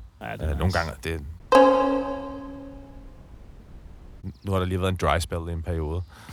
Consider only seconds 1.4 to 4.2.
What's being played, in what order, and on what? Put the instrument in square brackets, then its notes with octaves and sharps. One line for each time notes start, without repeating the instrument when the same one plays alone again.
[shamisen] C#4 C5